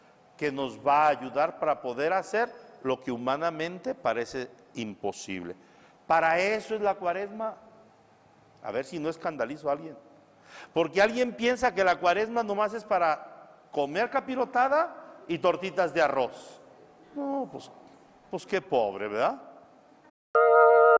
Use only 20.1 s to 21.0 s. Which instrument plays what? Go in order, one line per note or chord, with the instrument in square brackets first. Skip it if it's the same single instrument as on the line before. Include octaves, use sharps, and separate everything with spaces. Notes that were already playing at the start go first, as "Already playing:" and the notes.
[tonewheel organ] A#4 D#5 F5